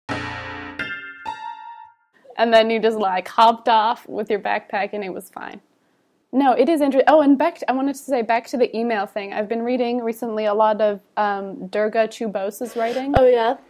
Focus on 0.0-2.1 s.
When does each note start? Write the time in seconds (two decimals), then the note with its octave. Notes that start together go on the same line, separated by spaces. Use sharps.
0.09 A#1 F2
0.79 F6 G6 A6 C7 E7 F7
1.26 A5 A#5